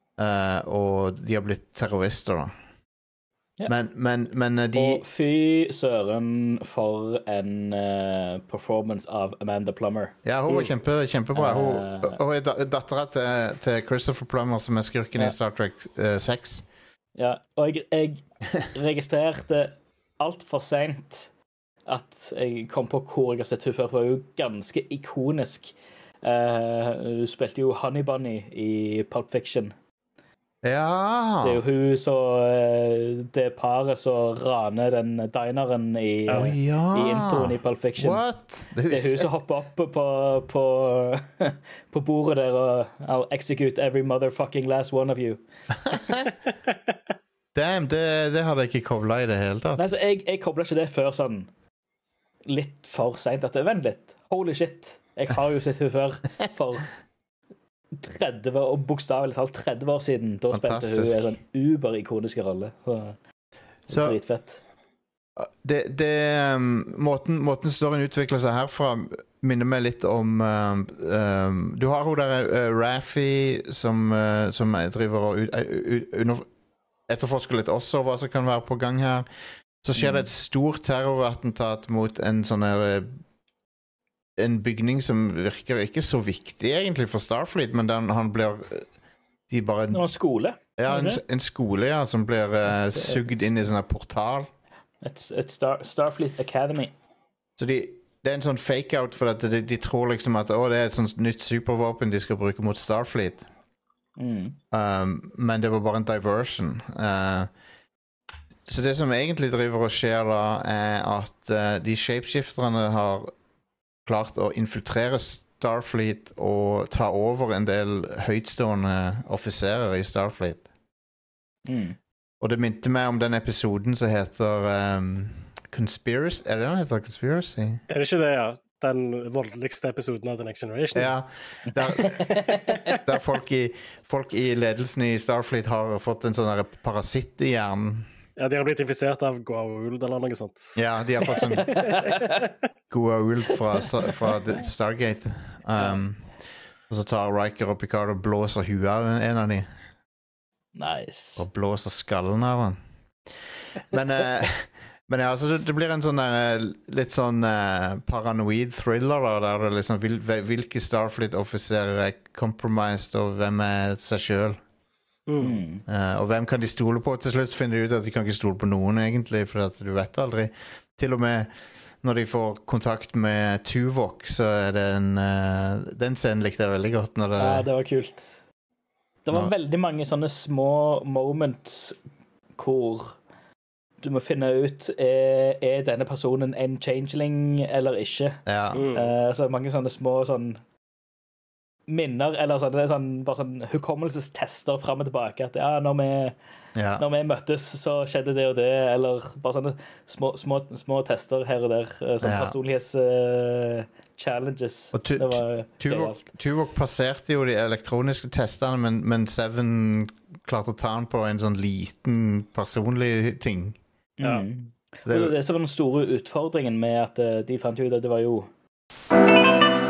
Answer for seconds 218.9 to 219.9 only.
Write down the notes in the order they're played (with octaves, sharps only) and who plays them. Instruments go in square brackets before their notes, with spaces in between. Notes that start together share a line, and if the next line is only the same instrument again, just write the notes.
[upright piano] C2 C3 G3 B3 E4
[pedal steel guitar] A4
B4
C5
D5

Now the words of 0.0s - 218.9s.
og de har blitt terrorister, da. Ja. Men, men, men eh, de Og fy søren for en uh, performance av Amanda Plummer. Ja, hun var kjempe, kjempebra. Hun, Eh. hun er dattera til, til Christopher Plummer, som er skurken Ja. i Star Trek uh, 6. Ja, og jeg, jeg registrerte altfor seint at jeg kom på hvor jeg har sett henne før, for hun er jo ganske ikonisk. Uh, hun spilte jo Honey Bunny i Pulp Fiction. Ja! Det er jo hun som Det paret som raner den dineren i, oh, ja. i introen i Pulp Fiction. What? Det Det er hun som hopper opp på, på, på bordet der og I'll execute every motherfucking last one of you. Damn, det, det hadde jeg ikke kobla i det hele tatt. Nei, så Jeg, jeg kobla ikke det før sånn litt for seint. Vent litt. Holy shit. Jeg har jo sett henne før. For 30 år, bokstavelig talt 30 år siden. Da spilte hun Fantastisk. en sånn uber-ikonisk rolle. Så, Så- Dritfett. Det, det um, måten, måten storyen utvikler seg herfra, minner meg litt om um, um, Du har hun der uh, Raffi som, uh, som driver og uh, etterforsker litt også hva som kan være på gang her. Så skjer det et stort terrorattentat mot en sånn her En bygning som virker ikke så viktig egentlig for Starfleet, men den, han blir De bare Det var en skole. Ja, en, en skole ja, som blir uh, sugd inn i sånn portal. Et, et Star, Starfleet Academy. Så de, det er en sånn fake-out for at de, de tror liksom at å, det er et sånt nytt supervåpen de skal bruke mot Starfleet. Mm. Um, men det var bare en diversion. Uh, så det som egentlig driver og skjer da, er at uh, de shapeshifterne har klart å infiltrere Starfleet og ta over en del høytstående offiserer i Starfleet. Mm. Og det minte meg om den episoden som heter um, Conspiracy Er det den heter? Conspiracy? Er det ikke det, ja? Den voldeligste episoden av The Next Generation? Ja. Der, der folk, i, folk i ledelsen i Starfleet har fått en sånn parasitt i hjernen. Ja, De har blitt infisert av Goa'uld eller noe sånt. Ja, de har fått sånn Goa'uld fra, fra Stargate. Um, og så tar Riker og Picard og blåser huet av en av de. Nice. Og blåser skallen av han. Men, uh, men ja, altså det, blir en sånn der, eh, litt sånn uh, paranoid thriller, da, der det liksom hvil, hvilke Starfleet-offiserer er compromised, og hvem er seg sjøl. Mm. Eh, og hvem kan de stole på? Til slutt finner de ut at de kan ikke stole på noen, egentlig, for at du vet aldri. Til og med når de får kontakt med Tuvok, så er det en uh, Den scenen likte jeg veldig godt. Når det, Ja, det var kult. Det var Ja. veldig mange sånne små moments hvor du må finne ut er, er denne personen en changeling eller ikke. Ja. Mm. Uh, så mange sånne små sånn minner, eller sånn, det er sånn, bare sånn hukommelsestester fram og tilbake. At ja, når vi, ja. når vi møttes, så skjedde det og det. Eller bare sånne små, små, små tester her og der. Sånn Sånne Ja. personlighets-challenges. Og det var Tuvok, gøyalt. Tuvok passerte jo de elektroniske testene, men, men Seven klarte å ta den på en sånn liten personlig ting. Ja. Mm. Så Det, det, det som var den store utfordringen med at eh, de fant ut at det var jo